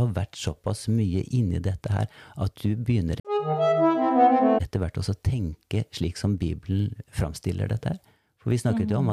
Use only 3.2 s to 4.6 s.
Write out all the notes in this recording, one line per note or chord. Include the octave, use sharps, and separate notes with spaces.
G#4
D#3
E5
E4
C4
B3
C4
A3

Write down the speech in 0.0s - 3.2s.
har vært såpass mye inni dette her at du begynner